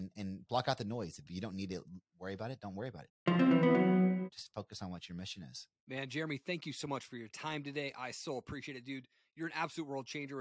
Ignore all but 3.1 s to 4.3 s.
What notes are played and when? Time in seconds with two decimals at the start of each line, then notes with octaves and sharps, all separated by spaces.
3.27 F3
3.39 C4
3.51 E3
3.63 B3
3.75 F#3